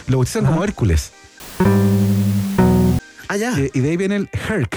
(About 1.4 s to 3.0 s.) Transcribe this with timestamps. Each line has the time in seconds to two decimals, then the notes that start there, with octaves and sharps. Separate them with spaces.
1.60 F#3
1.65 G#2 G3
2.58 E2 B2 F#3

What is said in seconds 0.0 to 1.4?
lo bautizan como Hércules.